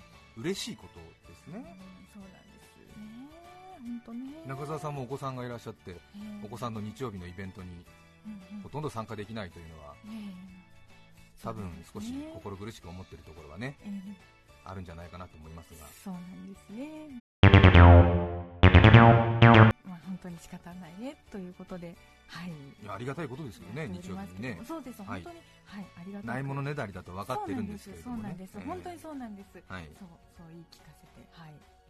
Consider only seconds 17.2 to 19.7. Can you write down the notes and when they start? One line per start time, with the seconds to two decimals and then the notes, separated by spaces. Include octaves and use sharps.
17.43 G2
17.53 G2
17.63 F#2
17.74 F2
18.63 F#2
18.74 F2
18.84 A2
18.94 A#2
19.42 A#2
19.54 A2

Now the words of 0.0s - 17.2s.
嬉しいことですうんね、そうなんですね。本当ね。中澤さんもお子さんがいらっしゃって、お子さんの日曜日のイベントにんほとんど参加できないというのは、多分少し心苦しく思っているところはね、ええあるんじゃないかなと思いますが、そうなんですね。